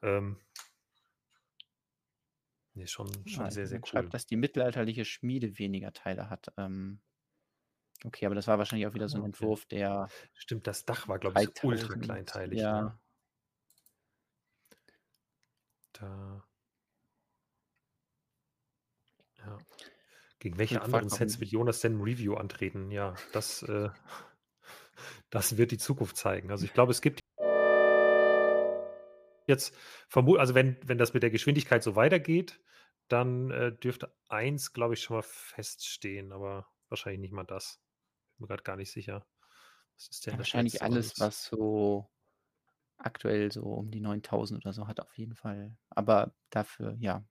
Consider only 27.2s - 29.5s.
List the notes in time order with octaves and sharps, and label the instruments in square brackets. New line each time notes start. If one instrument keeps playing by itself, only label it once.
[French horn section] F#2 A3 F#4 B4 D5 D#5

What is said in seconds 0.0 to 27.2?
ähm. Nee, schon, schon ja, sehr, sehr cool. Schreibt, dass die mittelalterliche Schmiede weniger Teile hat. Ähm, okay, aber das war wahrscheinlich auch wieder so ein ah. Entwurf, der. Stimmt, das Dach war, glaube ich, ultra kleinteilig. Ja. Ne? Da. Ja. Gegen welche anderen Sets wird Jonas denn ein Review antreten? Ja, das, äh, das wird die Zukunft zeigen. Also ich glaube, es gibt